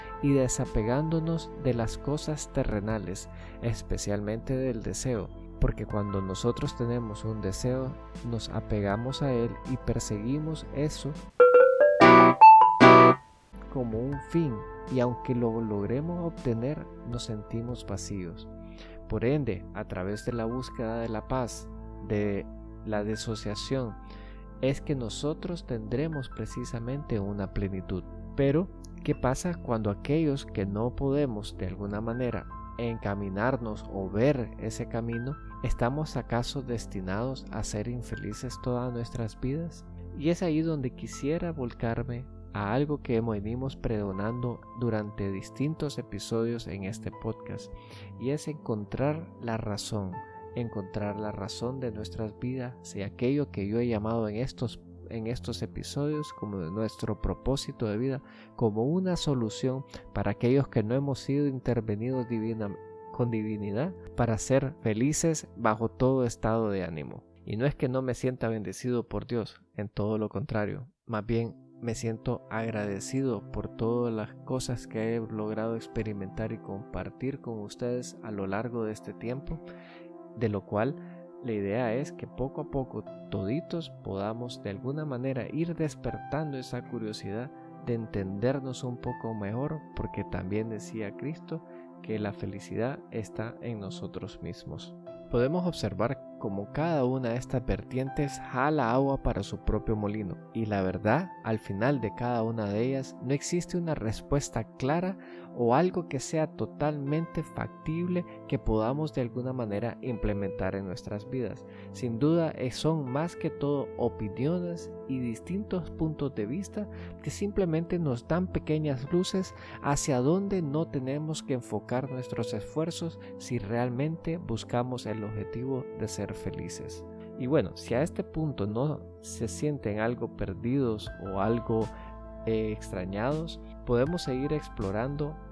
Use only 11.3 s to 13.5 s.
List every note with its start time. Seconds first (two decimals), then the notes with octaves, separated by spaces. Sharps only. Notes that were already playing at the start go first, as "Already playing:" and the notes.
11.40 B4
11.54 B4
11.60 C5
11.80 D5
12.00 B2 F#3 B3 E4 G4 E5
12.20 G5
12.41 A5
12.61 B5
12.81 B2 F#3 B3 E4 G4